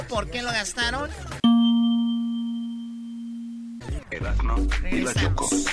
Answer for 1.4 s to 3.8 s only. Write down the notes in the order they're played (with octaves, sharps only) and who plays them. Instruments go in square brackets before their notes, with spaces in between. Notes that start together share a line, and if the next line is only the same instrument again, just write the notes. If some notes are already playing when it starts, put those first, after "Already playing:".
[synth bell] A#3 G7